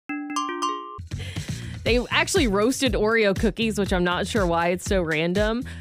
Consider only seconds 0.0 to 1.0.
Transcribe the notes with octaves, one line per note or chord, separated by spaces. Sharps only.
D4
D4
C6 D6
F4
C6 D6
G#4